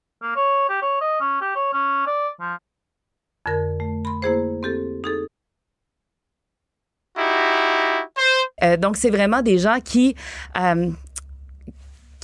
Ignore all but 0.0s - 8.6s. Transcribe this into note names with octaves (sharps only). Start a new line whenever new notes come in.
A#3
C#5
G4
C#5
D#5
C#4
G4
C#5
C#4
D5
F3
F2 D3 A#4 G#6
A3
B5 C6
A#3 E4 G#4 C5
C4 G4 A4
D#4 G#4 A4
D#4 E4 F#4 G4
C5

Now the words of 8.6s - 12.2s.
Euh, donc, c'est vraiment des gens qui euh,